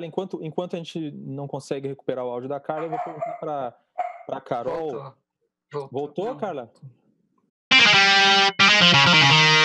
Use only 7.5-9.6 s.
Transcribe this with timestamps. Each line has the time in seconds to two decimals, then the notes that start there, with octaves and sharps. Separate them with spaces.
7.72 C4
7.79 A#3
7.87 G#3
7.94 G3
8.60 G3
8.69 G#3
8.81 F3
8.94 C#3
9.07 F3
9.14 D#3
9.22 C#3
9.30 D#3